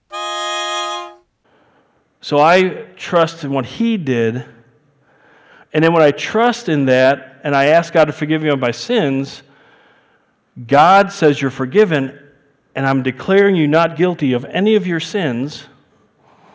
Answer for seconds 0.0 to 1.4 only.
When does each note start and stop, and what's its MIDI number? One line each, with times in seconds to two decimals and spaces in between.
0.13 1.17 65
0.13 1.17 75
0.13 1.17 80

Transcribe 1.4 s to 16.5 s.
So I trust in what he did. And then when I trust in that and I ask God to forgive me of my sins, God says you're forgiven, and I'm declaring you not guilty of any of your sins.